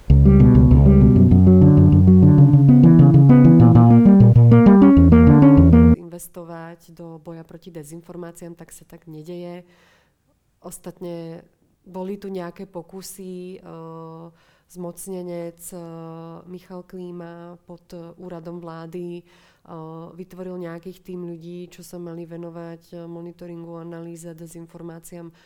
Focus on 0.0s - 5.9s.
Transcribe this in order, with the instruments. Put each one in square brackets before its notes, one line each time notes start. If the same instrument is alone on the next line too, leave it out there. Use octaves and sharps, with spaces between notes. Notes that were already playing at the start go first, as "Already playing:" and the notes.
[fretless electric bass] C#2
G3
B2
C#2
C#2
G3
B2
F#2
F#2
F#3
D3
F#2
F#2
F#3
D3
C#3
C#3
B3
E3
C#3
C#3
B3
E3
A#2
A#2
A#3
G3
A#2
A#2
A#3
G3
C#4
E2
A#3
D3
C#4
E2
A#3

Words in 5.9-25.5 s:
investovať do boja proti dezinformáciám, tak sa tak nedeje. Ostatne boli tu nejaké pokusy, zmocnenec Michal Klíma pod úradom vlády vytvoril nejakých tým ľudí, čo sa mali venovať monitoringu, analýze, dezinformáciám,